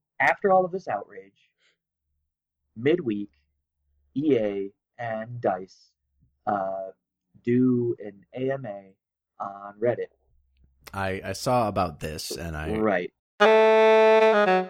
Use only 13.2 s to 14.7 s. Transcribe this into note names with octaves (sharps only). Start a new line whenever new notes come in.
G#3
A3
A3
G#3
F#3